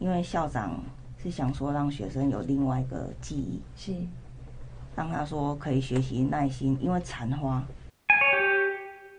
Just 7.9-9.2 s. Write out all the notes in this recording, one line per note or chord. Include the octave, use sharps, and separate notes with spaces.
G#5
C#5
G4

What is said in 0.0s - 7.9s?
因为校长是想说让学生有另外一个记忆，是让他说可以学习耐心，因为残花